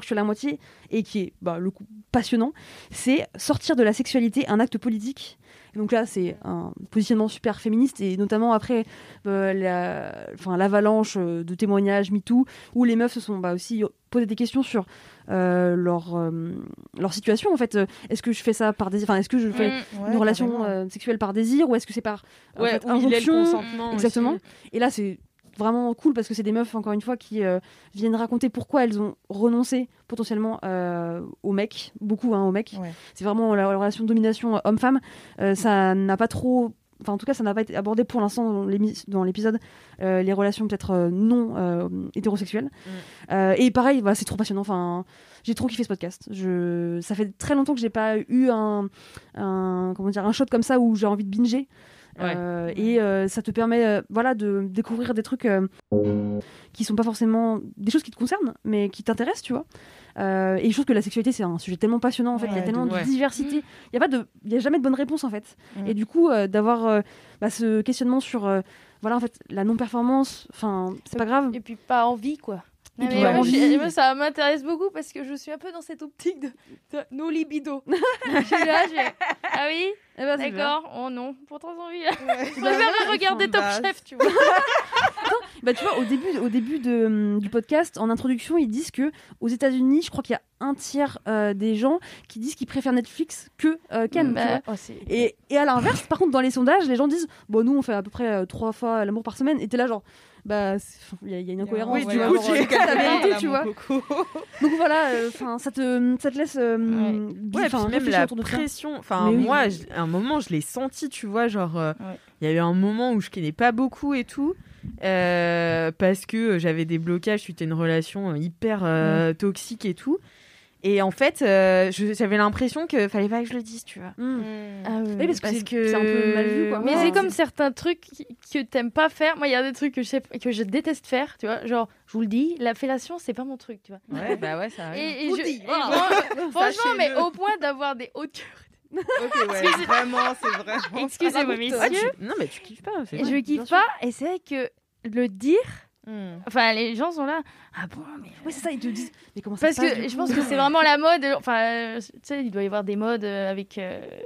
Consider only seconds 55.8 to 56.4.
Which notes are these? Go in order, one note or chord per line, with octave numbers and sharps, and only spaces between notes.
G#2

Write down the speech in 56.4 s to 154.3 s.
qui sont pas forcément des choses qui te concernent, mais qui t'intéressent, tu vois. Euh, et je trouve que la sexualité, c'est un sujet tellement passionnant, en fait. Il y a tellement de diversité. Il n'y a, pas de... il y a jamais de bonne réponse, en fait. Mm. Et du coup, euh, d'avoir euh, bah, ce questionnement sur voilà, en fait, la non-performance, enfin, c'est pas grave. Et puis pas envie, quoi. Non, mais pas moi, j'ai- ça m'intéresse beaucoup parce que je suis un peu dans cette optique de, de nos libido. je suis là, j'ai- Ah oui Eh ben. D'accord. Oh non, pour trop envie. Ouais. Je préfère regarder Top Bah, Chef, tu vois. Bah, tu vois, au début, au début de, hum, du podcast, en introduction, ils disent que aux États-Unis, je crois qu'il y a un tiers euh, des gens qui disent qu'ils préfèrent Netflix que euh, Ken. tu Bah, vois. oh, Et, et à l'inverse, par contre, dans les sondages, les gens disent Bon, nous, on fait à peu près euh, trois fois l'amour par semaine. Et t'es là, genre, bah, il y, a- il y a une incohérence. Oui, tu du vois, coup, tu euh, es la vérité, tu vois. Donc voilà, enfin, ça, te, ça te laisse. euh, Ouais, enfin, puis même la autour de ça. pression. Enfin, oui. moi, à un moment, je l'ai senti, tu vois, genre, euh, il Ouais. y a eu un moment où je connais pas beaucoup et tout, euh, parce que euh, j'avais des blocages suite à une relation euh, hyper euh, toxique et tout. Et en fait, euh, j'avais l'impression que fallait pas que je le dise, tu vois. Ah oui, Oui, parce que Parce c'est que- c'est un peu mal vu, quoi. Mais Ouais. c'est comme certains trucs que t'aimes pas faire. Moi, il y a des trucs que je, sais, que je déteste faire, tu vois. Genre, je vous le dis, la fellation, c'est pas mon truc, tu vois. Ouais, bah ouais, ça arrive. Et, et Vous je- le dis, et voilà. fran- franchement, mais au point d'avoir des hautes cœurs. Ok, ouais, vraiment, c'est vraiment. Excusez-moi, Ah, messieurs. tu- Non, mais tu kiffes pas. Et vrai. je kiffe pas. Et c'est vrai que le dire, Hmm. enfin, les gens sont là. Ah bon, mais. Ouais, c'est ça, ils te disent Mais comment ça Parce se passe, que je coup pense que c'est vraiment la mode. Enfin, euh, tu sais, il doit y avoir des modes euh, avec euh,